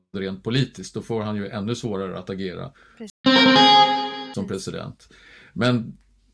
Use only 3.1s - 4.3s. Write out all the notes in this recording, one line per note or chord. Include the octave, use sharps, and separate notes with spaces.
C4
A#4
C4
G#4